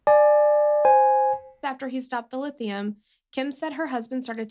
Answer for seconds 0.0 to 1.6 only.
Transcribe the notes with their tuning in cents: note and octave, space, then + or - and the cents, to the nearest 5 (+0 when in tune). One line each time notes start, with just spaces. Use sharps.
D5 +20 G#5 +25
C5 +0 G#5 +0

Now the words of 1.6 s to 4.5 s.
after he stopped the lithium, Kim said her husband started